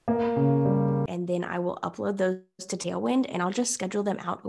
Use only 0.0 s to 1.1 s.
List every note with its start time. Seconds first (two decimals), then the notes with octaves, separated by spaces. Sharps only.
0.08 A#3
0.36 C#3
0.65 G3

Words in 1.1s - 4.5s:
And then I will upload those to Tailwind and I'll just schedule them out a